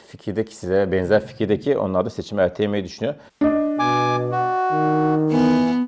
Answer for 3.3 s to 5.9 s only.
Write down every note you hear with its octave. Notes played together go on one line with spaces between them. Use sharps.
D4 D#5
B2 G#5 D6
F#4
D#3
E3 B3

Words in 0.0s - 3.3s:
fikirdeki size benzer fikirdeki onlar da seçimi ertelemeyi düşünüyor.